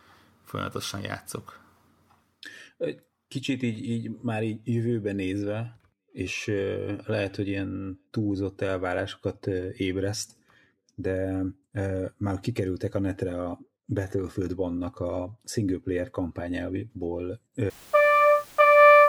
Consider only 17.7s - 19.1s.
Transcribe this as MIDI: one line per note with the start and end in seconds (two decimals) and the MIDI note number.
17.94 18.36 74
18.59 19.06 74